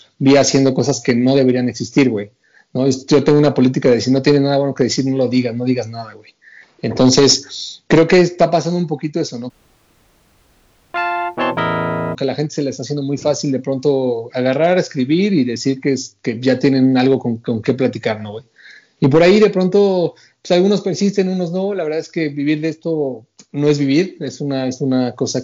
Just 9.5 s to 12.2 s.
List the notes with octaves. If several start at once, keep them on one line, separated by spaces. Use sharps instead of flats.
F4 F5 A5
B2 E3 C4 C#5 A5 C6
A1 E2 E4 A#4 D#5 E5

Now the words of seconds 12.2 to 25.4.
Que a la gente se le está haciendo muy fácil de pronto agarrar, escribir y decir que, es, que ya tienen algo con, con qué platicar, ¿no, güey? Y por ahí de pronto, pues algunos persisten, unos no. La verdad es que vivir de esto no es vivir, es una, es una cosa